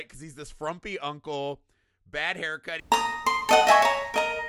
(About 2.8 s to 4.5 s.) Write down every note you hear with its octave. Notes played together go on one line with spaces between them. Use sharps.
A#5 D#6
C6
A4 D#5 F#5
D#5 E5 G#5 C#6
C#5 A#5
A#4 D#5 A#5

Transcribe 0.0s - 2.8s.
Because he's this frumpy uncle, bad haircut.